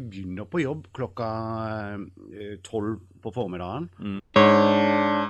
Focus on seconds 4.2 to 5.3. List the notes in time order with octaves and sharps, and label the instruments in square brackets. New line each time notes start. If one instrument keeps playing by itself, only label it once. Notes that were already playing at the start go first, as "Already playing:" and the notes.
[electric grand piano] G#2 [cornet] D4 [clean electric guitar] C#5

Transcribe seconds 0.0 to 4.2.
begynner på jobb klokka eh, tolv på formiddagen.